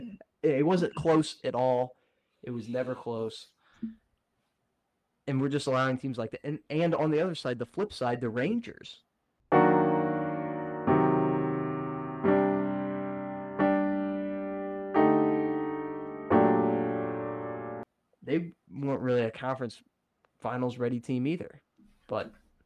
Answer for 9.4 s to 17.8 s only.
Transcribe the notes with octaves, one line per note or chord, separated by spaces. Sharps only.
D#3 F#3 A#3 D4 F#4
C3 D#3 F#3
C3 G3 D4
G3 D4 G4
D3 A3 D#4 G4
A#2 F#3 A3 D4 G4